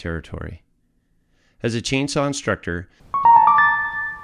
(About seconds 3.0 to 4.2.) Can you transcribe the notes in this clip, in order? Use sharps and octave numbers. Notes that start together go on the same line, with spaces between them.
C#6
A#5
A5
D6
A6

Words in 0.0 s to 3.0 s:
Territory. As a chainsaw instructor,